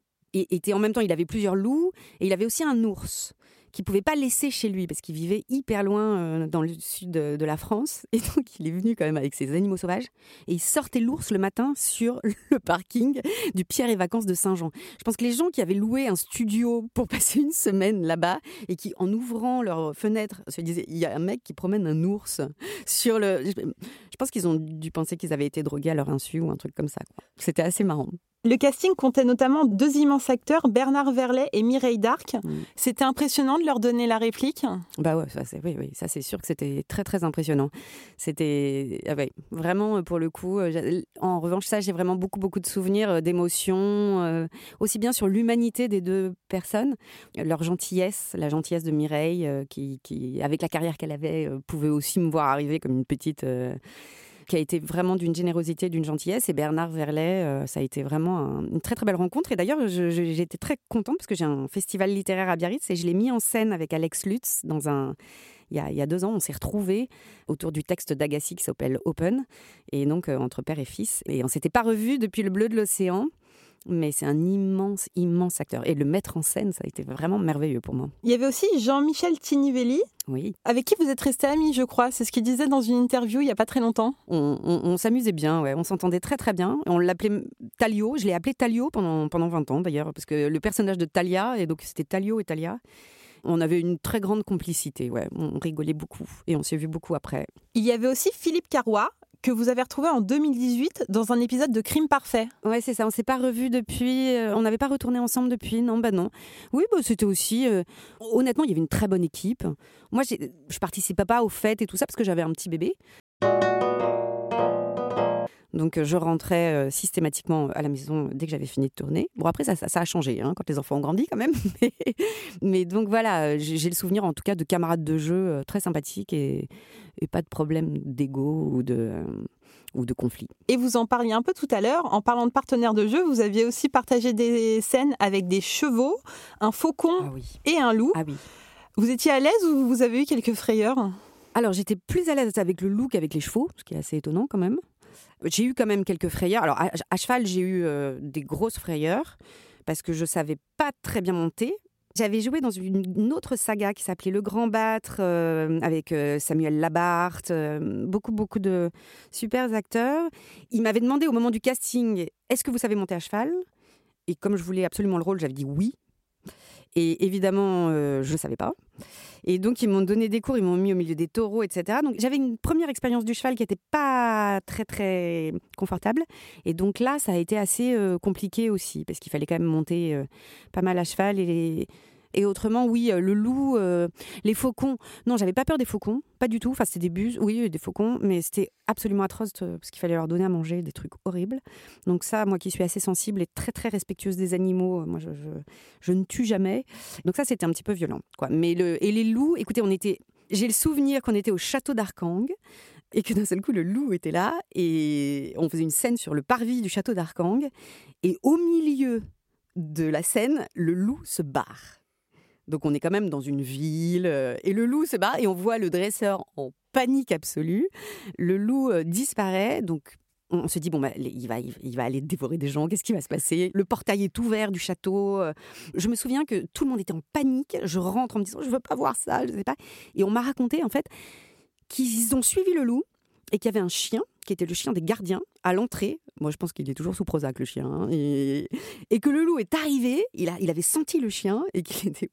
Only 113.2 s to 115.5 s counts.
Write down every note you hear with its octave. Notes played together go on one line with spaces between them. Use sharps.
A#2 G#3 F#4
F#4
B3
A#2 G#3 A#3
A#3
A#2 F3 G#3 B3
B3
B3
A#2 F3 G#3 A#3